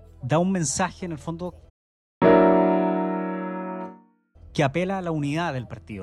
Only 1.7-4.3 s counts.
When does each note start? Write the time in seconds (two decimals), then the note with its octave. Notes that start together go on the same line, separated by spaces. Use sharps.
2.22 F#3 A#3 D4 E4 A#4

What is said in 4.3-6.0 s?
que apela a la unidad del partido.